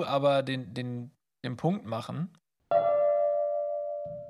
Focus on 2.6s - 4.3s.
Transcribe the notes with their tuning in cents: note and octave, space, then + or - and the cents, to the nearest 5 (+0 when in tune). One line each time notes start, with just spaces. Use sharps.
D5 +0 F5 -45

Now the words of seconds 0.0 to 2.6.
aber den, den, den Punkt machen,